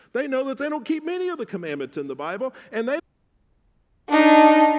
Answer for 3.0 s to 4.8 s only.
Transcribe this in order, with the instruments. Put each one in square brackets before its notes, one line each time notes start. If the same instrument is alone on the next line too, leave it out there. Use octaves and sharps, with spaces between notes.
[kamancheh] D4 D#4